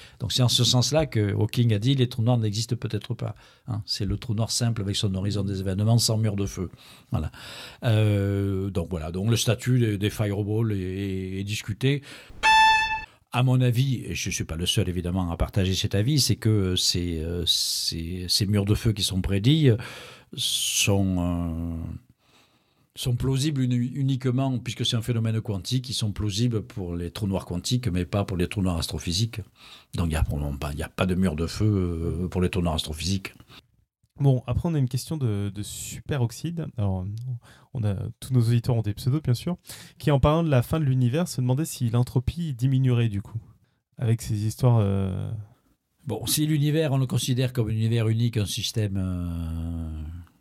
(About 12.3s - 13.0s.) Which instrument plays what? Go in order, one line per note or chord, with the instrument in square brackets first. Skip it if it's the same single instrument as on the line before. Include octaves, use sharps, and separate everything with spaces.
[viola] A5